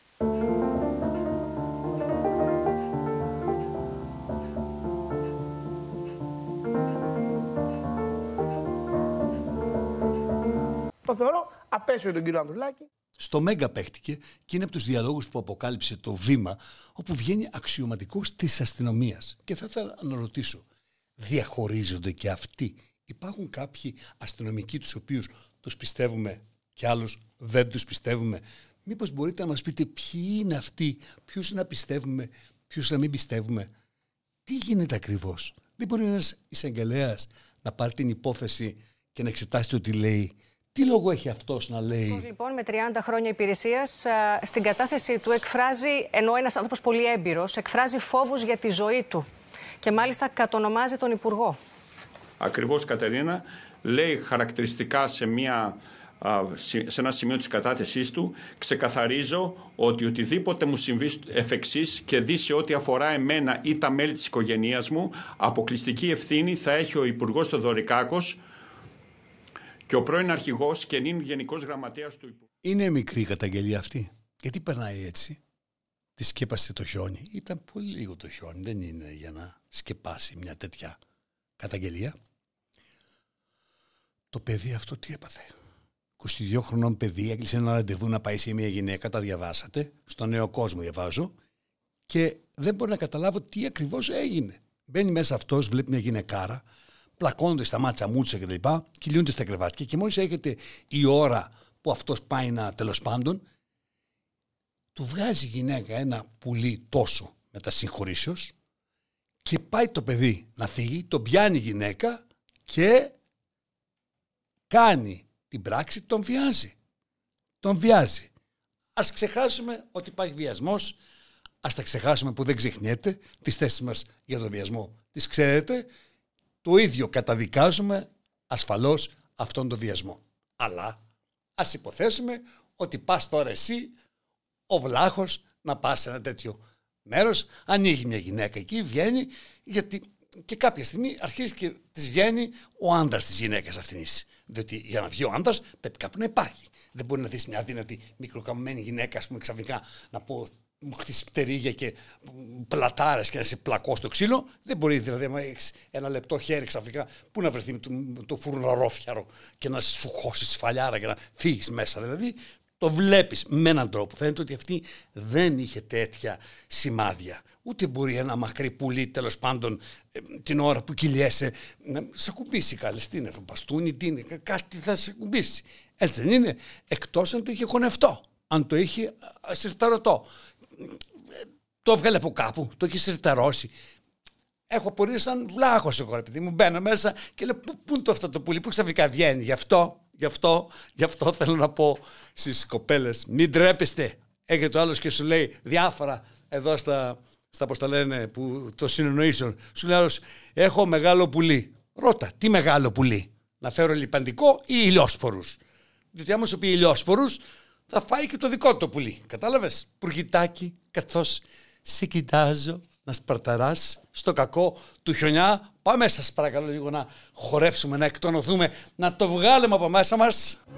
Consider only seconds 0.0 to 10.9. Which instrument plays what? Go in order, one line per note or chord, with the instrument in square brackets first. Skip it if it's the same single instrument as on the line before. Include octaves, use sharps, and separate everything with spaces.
[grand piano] D2 A3
A#3
F3
C4
D2
D4
D2 D#4
F4
D2 D#4
D#4
D3
D#3 F4
D#4
D4
D#2 D#4
G4
F4
D#3 D#4
F4
D#2 G4
D3
A4
D#2
F4
F3 G4
C2
C2
D2
D2
F3
D3 A4
D3
F3
F3
D3
F3
A#3
D#3 C4
C4
D#3
A#3
D#3
A#3
D#2 D4
D#2
A4
D#3
D#3 G4
D#4
D#2 F4
F4
D#2 D#4
D2 D4
D2
A3
A#3
D2
D2 A3
D2
A#3
D3